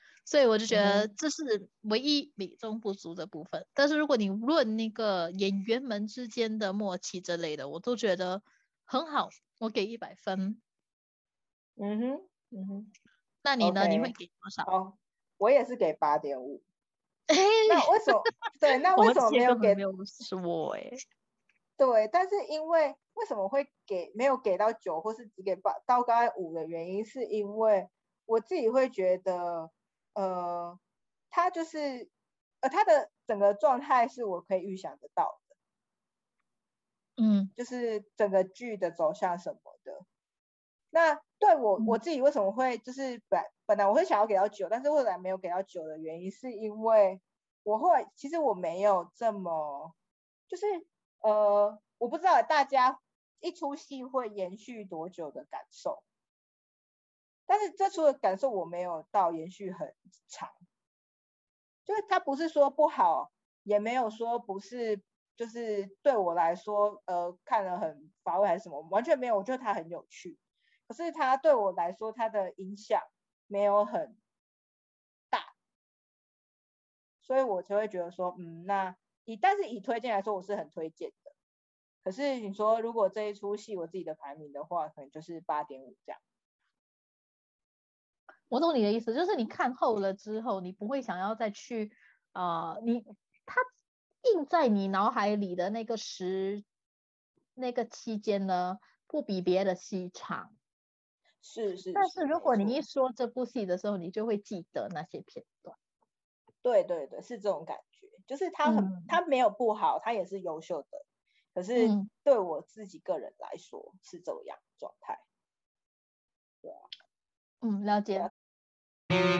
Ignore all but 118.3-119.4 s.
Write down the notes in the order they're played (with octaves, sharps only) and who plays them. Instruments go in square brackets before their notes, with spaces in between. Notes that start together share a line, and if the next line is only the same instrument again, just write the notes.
[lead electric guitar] F3 [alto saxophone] F#3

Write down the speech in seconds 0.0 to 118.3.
所以我就觉得嗯这是唯一美中不足的部分。但是如果你论那个演员们之间的默契之类的，我都觉得很好，我给一百分。嗯哼，嗯哼，那你呢？你会给多少？哦，我也是给八点五。哎，那为什么？对，那为什么没有给之前根本没？有说哎、对，但是因为为什么会给没有给到九，或是只给八到刚才五的原因，是因为我自己会觉得，呃，他就是呃他的整个状态是我可以预想得到的，嗯就是整个剧的走向什么的。那对我我嗯自己为什么会就是本本来我会想要给到九，但是后来没有给到九的原因，是因为我后来其实我没有这么就是呃我不知道大家一出戏会延续多久的感受，但是这出的感受我没有到延续很长，就是它不是说不好，也没有说不是，就是对我来说，呃，看了很乏味还是什么，完全没有，我觉得它很有趣。可是它对我来说，它的影响没有很大，所以我就会觉得说，嗯，那以但是以推荐来说，我是很推荐的。可是你说如果这一出戏我自己的排名的话，可能就是八点五这样。我懂你的意思，就是你看透了之后，你不会想要再去，呃，你它印在你脑海里的那个时那个期间呢，不比别的戏长。是是，但是如果你一说这部戏的时候，你就会记得那些片段。对对对，是这种感觉，就是他很、嗯他没有不好，他也是优秀的，可是嗯对我自己个人来说是这样状态。嗯，了解。